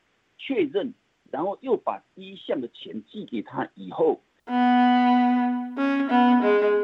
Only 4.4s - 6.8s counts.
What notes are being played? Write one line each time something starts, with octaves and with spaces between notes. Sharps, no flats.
B3
C#4
B3
G#3